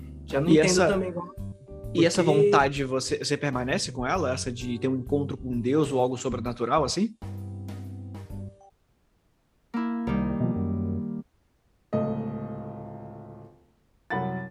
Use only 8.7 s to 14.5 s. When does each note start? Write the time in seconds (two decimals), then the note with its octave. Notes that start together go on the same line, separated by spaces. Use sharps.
9.74 A#3 E4
10.07 C2 D#3 G3
10.40 B2 F3
10.56 F#2
11.93 D1 C#2 A3 D#5
14.10 C2 F#2 F#5 B5 A6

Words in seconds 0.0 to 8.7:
Já não e entendo essa... também. Porque... E essa vontade, você, você permanece com ela? Essa de ter um encontro com Deus ou algo sobrenatural, assim?